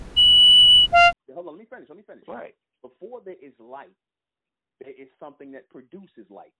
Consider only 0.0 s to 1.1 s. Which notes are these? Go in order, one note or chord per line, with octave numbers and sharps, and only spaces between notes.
F#7
F5